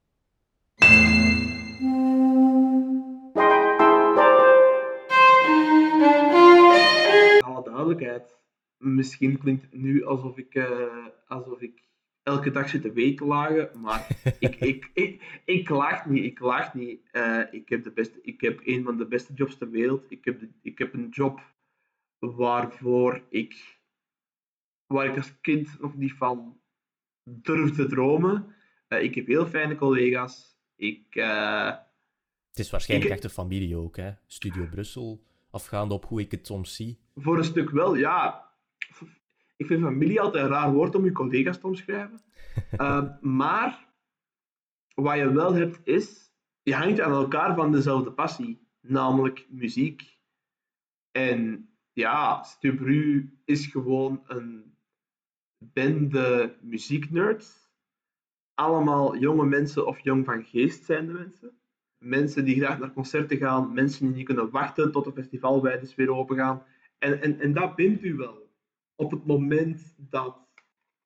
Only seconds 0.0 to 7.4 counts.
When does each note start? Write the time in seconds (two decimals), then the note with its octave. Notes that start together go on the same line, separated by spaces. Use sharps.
0.82 E2 A2 C7 E7
1.80 C4
3.35 E4 G#4 D#5 G5 C6
3.50 G5 B5
3.79 E4 G#4 G5 A5 C6 E6
4.16 G4 C5 D5 A#5
4.39 C5
5.11 C5
5.44 D#4
6.01 D4
6.31 F4
6.72 D#5
7.08 G#4